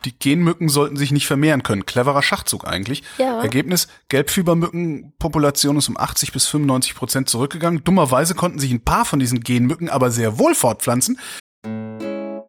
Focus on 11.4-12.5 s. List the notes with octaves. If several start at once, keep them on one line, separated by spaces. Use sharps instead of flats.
A2
G#3 C#4 E4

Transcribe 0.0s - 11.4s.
die Genmücken sollten sich nicht vermehren können. Cleverer Schachzug eigentlich. Ja. Ergebnis, Gelbfiebermückenpopulation ist um 80 bis 95 Prozent zurückgegangen. Dummerweise konnten sich ein paar von diesen Genmücken aber sehr wohl fortpflanzen.